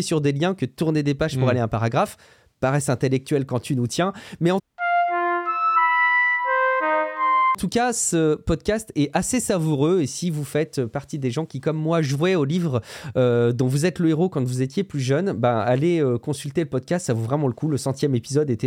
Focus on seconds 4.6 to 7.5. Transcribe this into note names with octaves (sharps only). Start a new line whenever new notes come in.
F5
F4
E6
B5
C5
D#4
C6